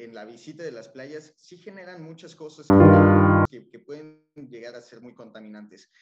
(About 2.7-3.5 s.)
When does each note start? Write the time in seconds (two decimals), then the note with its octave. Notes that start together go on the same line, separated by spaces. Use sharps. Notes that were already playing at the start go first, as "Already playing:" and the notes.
Already playing: G2
2.80 D#3 F4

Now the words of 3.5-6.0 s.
que, que pueden llegar a ser muy contaminantes.